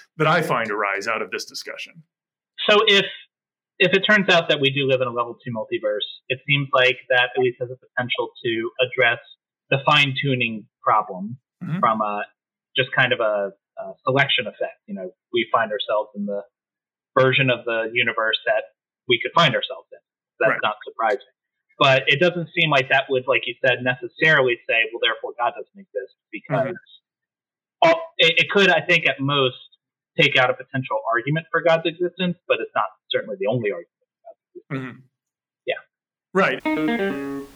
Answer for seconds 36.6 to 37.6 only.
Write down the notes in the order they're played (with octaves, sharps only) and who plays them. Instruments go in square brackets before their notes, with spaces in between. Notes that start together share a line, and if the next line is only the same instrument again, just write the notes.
[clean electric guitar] D#4
D#3
A#3
G3
C#3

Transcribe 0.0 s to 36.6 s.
that I find arise out of this discussion. So if if it turns out that we do live in a level two multiverse, it seems like that at least has a potential to address the fine tuning problem mm-hmm. from a just kind of a, a selection effect. You know, we find ourselves in the version of the universe that we could find ourselves in. That's right. not surprising. But it doesn't seem like that would, like you said, necessarily say, well, therefore God doesn't exist because mm-hmm. all, it, it, could, I think, at most take out a potential argument for God's existence, but it's not certainly the only argument. Mm-hmm. Yeah. Right,